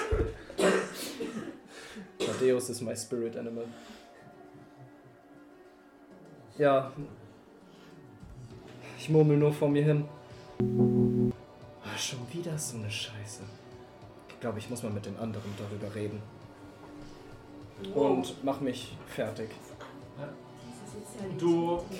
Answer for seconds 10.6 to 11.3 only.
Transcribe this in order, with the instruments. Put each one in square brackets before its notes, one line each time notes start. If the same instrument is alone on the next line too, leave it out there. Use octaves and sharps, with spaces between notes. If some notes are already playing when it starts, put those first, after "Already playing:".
Already playing: [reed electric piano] B2 G#3 B3 F#4
B2 G#3 B3 F#4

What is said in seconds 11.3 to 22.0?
Ah, schon wieder so eine Scheiße. Ich glaube, ich muss mal mit den anderen darüber reden. Und mach mich fertig. Du,